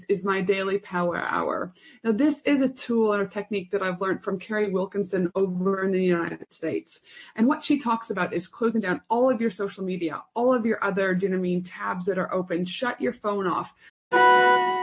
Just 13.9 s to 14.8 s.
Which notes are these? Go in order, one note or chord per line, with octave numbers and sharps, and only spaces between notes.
F#4 B4 B5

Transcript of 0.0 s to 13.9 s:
is my daily power hour. Now, this is a tool or a technique that I've learned from Carrie Wilkinson over in the United States. And what she talks about is closing down all of your social media, all of your other, do you know I mean, tabs that are open. Shut your phone off.